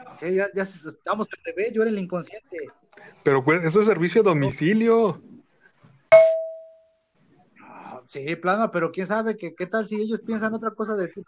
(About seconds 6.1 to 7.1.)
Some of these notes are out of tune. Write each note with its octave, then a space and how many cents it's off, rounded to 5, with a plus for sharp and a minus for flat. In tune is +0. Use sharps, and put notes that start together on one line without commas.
E5 -30